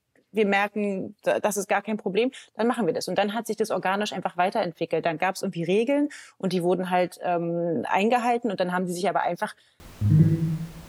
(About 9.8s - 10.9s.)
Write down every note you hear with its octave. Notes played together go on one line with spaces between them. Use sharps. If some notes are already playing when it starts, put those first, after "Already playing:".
G#2
D#3
E3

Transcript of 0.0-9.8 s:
wir merken, das ist gar kein Problem, dann machen wir das. Und dann hat sich das organisch einfach weiterentwickelt. Dann gab es irgendwie Regeln und die wurden halt ähm, eingehalten und dann haben sie sich aber einfach